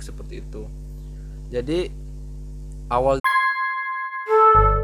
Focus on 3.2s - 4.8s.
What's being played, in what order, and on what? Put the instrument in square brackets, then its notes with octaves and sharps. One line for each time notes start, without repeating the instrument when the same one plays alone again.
[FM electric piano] C6 G#6 C7
[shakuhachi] A4
[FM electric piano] G1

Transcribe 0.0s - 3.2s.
seperti itu. Jadi awal